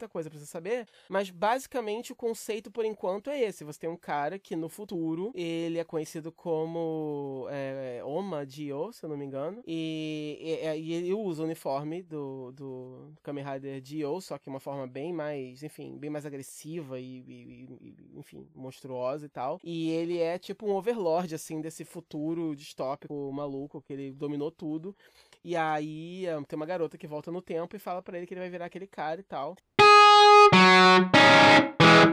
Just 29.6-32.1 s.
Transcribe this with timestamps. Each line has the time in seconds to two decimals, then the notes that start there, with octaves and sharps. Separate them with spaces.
29.80 G#4
30.53 F#3
31.14 C#4 D#4
31.80 E3 G#3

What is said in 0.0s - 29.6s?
muita coisa pra você saber, mas basicamente o conceito por enquanto é esse. Você tem um cara que no futuro ele é conhecido como é, Oma Dio, se eu não me engano, e, e, e ele usa o uniforme do, do Kamen Rider Dio, só que uma forma bem mais, enfim, bem mais agressiva e, e- e- enfim, monstruosa e tal. E ele é tipo um overlord, assim, desse futuro distópico maluco, que ele dominou tudo. E aí eh, tem uma garota que volta no tempo e fala pra ele que ele vai virar aquele cara e tal.